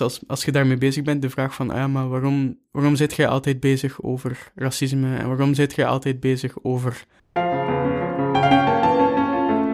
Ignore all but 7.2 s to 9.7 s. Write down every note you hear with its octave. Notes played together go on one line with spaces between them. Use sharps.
F3 F5
C#3
E2
C#4
F3
C#3
C#4 G5
F5
C#4 G5
A#3 A5
E3 A5
C#4
C#4
F4
A3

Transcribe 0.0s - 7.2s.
als, als je daarmee bezig bent, de vraag van, ah ja, maar waarom, waarom zit jij altijd bezig over racisme en waarom zit jij altijd bezig over